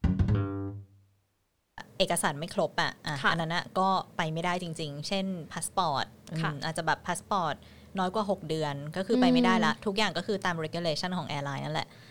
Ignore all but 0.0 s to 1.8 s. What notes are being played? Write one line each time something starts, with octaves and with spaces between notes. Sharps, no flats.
F#2
F#2
G#2
G2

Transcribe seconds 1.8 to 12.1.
เอกสารไม่ครบอะอะค่ะอันนั้นนะก็ไปไม่ได้จริง ๆ เช่นพาสปอร์ตค่ะอาจจะแบบพาสปอร์ต น้อยกว่า 6 เดือนก็คือไปไม่ได้ละ ทุกอย่างก็คือตาม regulation ของ airline นั่นแหละ